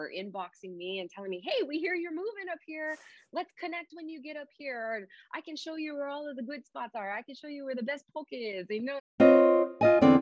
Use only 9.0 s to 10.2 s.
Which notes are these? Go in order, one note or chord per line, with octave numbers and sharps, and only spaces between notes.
C4 F4 B4 C#5 D#5
F4 D#5 G#5
E2 D3 B3 C4 D5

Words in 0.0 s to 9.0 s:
or inboxing me and telling me hey we hear you're moving up here. Let's connect when you get up here. Or i can show you where all of the good spots are. I can show you where the best poke is you know?